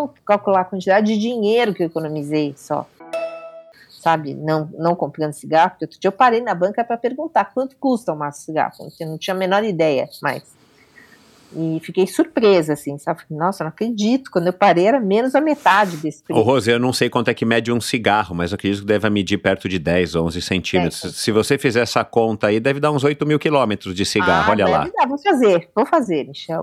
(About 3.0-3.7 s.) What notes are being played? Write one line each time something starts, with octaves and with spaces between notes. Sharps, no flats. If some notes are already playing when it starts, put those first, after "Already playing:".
Already playing: E3 B3
E5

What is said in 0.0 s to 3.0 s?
calcular a quantidade de dinheiro que eu economizei só,